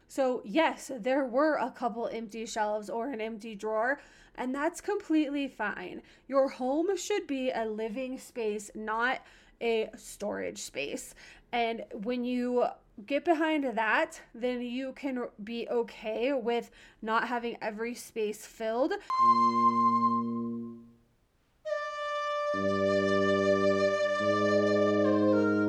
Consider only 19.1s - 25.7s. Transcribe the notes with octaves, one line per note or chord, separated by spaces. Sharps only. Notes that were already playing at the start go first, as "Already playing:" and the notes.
Already playing: C6
A#2
D#5
D5
G2
G#2
C5
A#4